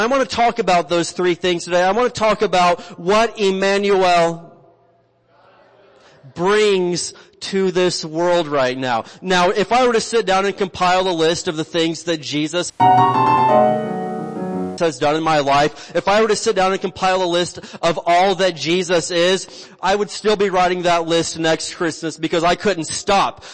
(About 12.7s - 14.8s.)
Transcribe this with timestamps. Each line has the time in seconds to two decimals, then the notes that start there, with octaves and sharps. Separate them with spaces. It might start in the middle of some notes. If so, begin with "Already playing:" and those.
12.80 C3 F#5 A#5
12.97 C3 A#5 C#6
13.14 C3 A5 C6
13.26 A5 C6
13.32 C3
13.37 A5 C6
13.49 A3 D#5 F#5
13.66 D#3
13.84 F#3
14.01 A3
14.18 D#3
14.35 F#3
14.52 F#2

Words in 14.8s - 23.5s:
has done in my life, if I were to sit down and compile a list of all that Jesus is, I would still be writing that list next Christmas because I couldn't stop.